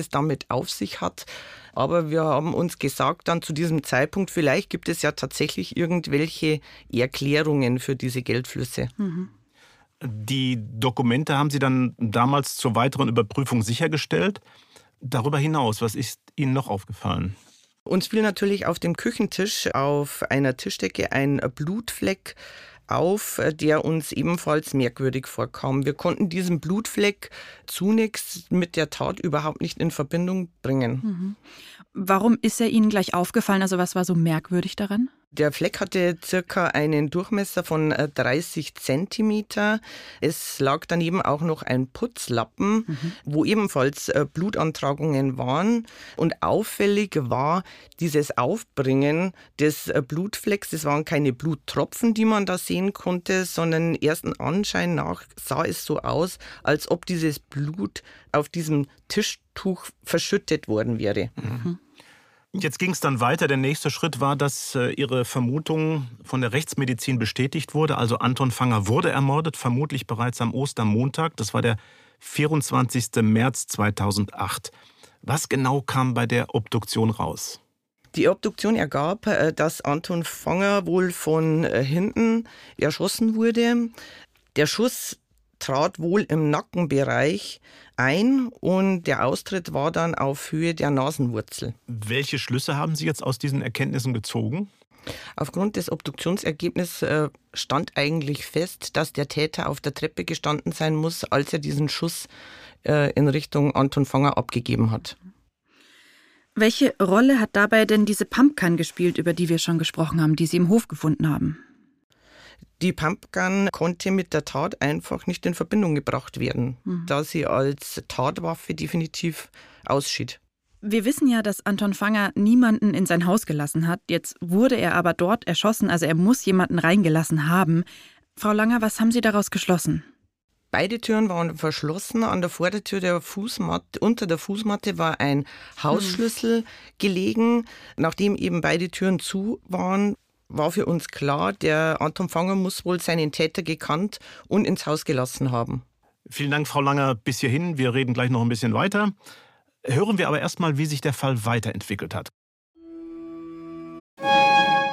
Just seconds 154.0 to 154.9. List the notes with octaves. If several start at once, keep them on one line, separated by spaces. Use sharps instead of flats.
C#5 G#5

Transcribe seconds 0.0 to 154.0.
es damit auf sich hat. Aber wir haben uns gesagt dann zu diesem Zeitpunkt, vielleicht gibt es ja tatsächlich irgendwelche Erklärungen für diese Geldflüsse. Mhm. Die Dokumente haben Sie dann damals zur weiteren Überprüfung sichergestellt. Darüber hinaus, was ist Ihnen noch aufgefallen? Uns fiel natürlich auf dem Küchentisch auf einer Tischdecke ein Blutfleck auf, der uns ebenfalls merkwürdig vorkam. Wir konnten diesen Blutfleck zunächst mit der Tat überhaupt nicht in Verbindung bringen. Mhm. Warum ist er Ihnen gleich aufgefallen? Also was war so merkwürdig daran? Der Fleck hatte circa einen Durchmesser von 30 äh, Zentimeter. Es lag daneben auch noch ein Putzlappen, mhm. wo ebenfalls äh, Blutantragungen waren. Und auffällig war dieses Aufbringen des äh, Blutflecks. Das waren keine Bluttropfen, die man da sehen konnte, sondern ersten Anschein nach sah es so aus, als ob dieses Blut auf diesem Tischtuch verschüttet worden wäre. Mhm. Jetzt ging es dann weiter. Der nächste Schritt war, dass äh, Ihre Vermutung von der Rechtsmedizin bestätigt wurde. Also Anton Fanger wurde ermordet, vermutlich bereits am Ostermontag. Das war der 24. März 2008. Was genau kam bei der Obduktion raus? Die Obduktion ergab, äh, dass Anton Fanger wohl von äh, hinten erschossen wurde. Der Schuss trat wohl im Nackenbereich ein und der Austritt war dann auf Höhe der Nasenwurzel. Welche Schlüsse haben Sie jetzt aus diesen Erkenntnissen gezogen? Aufgrund des Obduktionsergebnisses äh, stand eigentlich fest, dass der Täter auf der Treppe gestanden sein muss, als er diesen Schuss äh, in Richtung Anton Fanger abgegeben hat. Welche Rolle hat dabei denn diese Pumpgun gespielt, über die wir schon gesprochen haben, die Sie im Hof gefunden haben? Die Pumpgun konnte mit der Tat einfach nicht in Verbindung gebracht werden, mhm. da sie als Tatwaffe definitiv ausschied. Wir wissen ja, dass Anton Fanger niemanden in sein Haus gelassen hat. Jetzt wurde er aber dort erschossen, also er muss jemanden reingelassen haben. Frau Langer, was haben Sie daraus geschlossen? Beide Türen waren verschlossen. An der Vordertür der Fußmatte, unter der Fußmatte war ein Hausschlüssel hm. gelegen. Nachdem eben beide Türen zu waren, war für uns klar, der Anton Fanger muss wohl seinen Täter gekannt und ins Haus gelassen haben. Vielen Dank, Frau Langer, bis hierhin. Wir reden gleich noch ein bisschen weiter. Hören wir aber erstmal, wie sich der Fall weiterentwickelt hat.